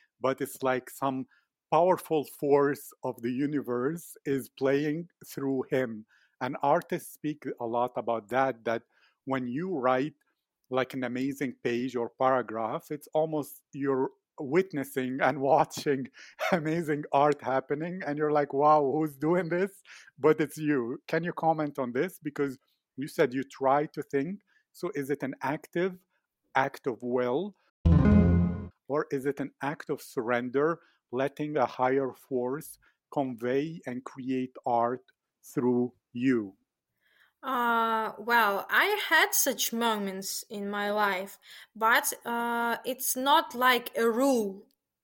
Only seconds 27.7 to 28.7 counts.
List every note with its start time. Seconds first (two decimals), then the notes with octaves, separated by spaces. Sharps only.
27.85 E2
27.92 D3
27.98 C3
28.05 G#3
28.11 F2